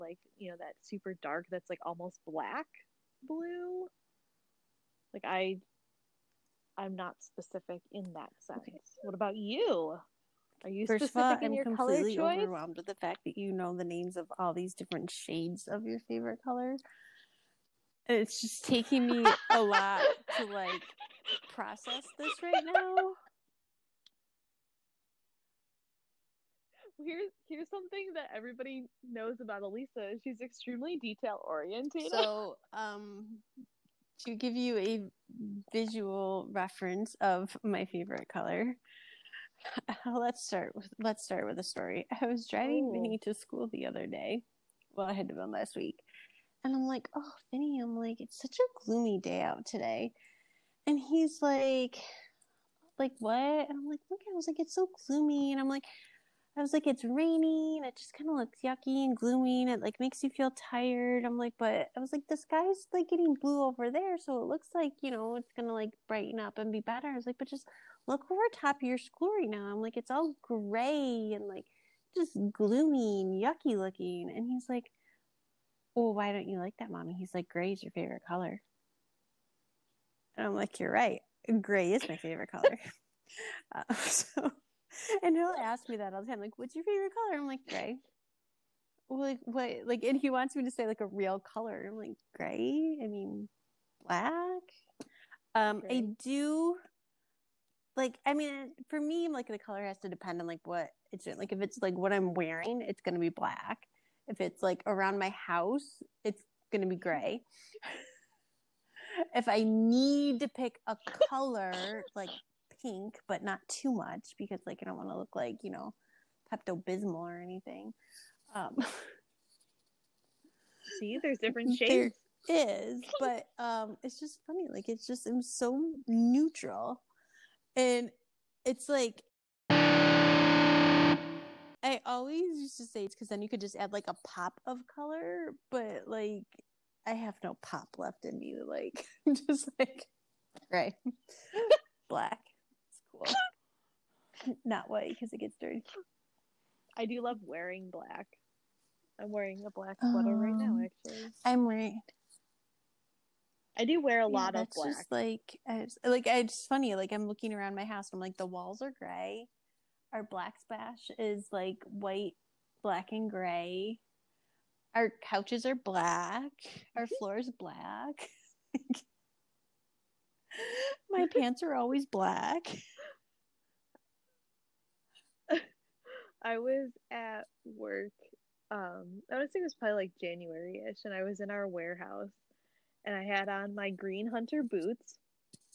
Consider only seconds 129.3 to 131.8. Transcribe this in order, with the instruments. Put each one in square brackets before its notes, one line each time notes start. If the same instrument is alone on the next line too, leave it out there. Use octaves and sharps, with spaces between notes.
[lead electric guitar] E3 D4